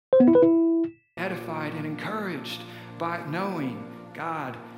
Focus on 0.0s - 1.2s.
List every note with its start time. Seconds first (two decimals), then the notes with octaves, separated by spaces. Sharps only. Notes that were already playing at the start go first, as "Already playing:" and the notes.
0.13 C5
0.20 B3
0.28 E4
0.35 B4
0.43 E4